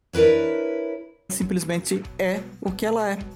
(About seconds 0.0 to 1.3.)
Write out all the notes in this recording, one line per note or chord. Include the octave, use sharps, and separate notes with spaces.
D4 E4 A#4 B4 C#5